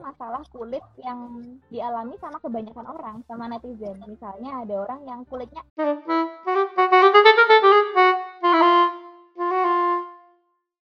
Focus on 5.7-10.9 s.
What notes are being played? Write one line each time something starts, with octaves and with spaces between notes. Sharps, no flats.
D#4
D4
E4
F#4
G4
F#4
F#4
G4
G#4
A4
A#4
A4
G4
G#4
F#4
F4
E4
F4
F4
F#4
F4